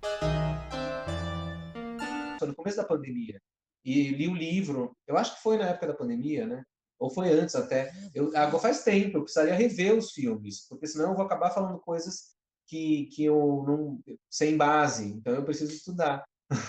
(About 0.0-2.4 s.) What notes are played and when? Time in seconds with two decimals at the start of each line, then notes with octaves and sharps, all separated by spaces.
0.03 G#4 D5 D#5 G#5 E6 F#6
0.21 B1 D#3 D#4 G#4 D#5 E5
0.71 C4 D4 C5 E5 G5
1.06 F2 E3 D5 A6
1.75 A#3
1.99 B3 D4 A5 F6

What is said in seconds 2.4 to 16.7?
foi no começo da pandemia. E li o livro, eu acho que foi na época da pandemia, né? Ou foi antes até. Eu, agora faz tempo, eu precisaria rever os filmes, porque senão eu vou acabar falando coisas que, que eu não. sem base, então eu preciso estudar.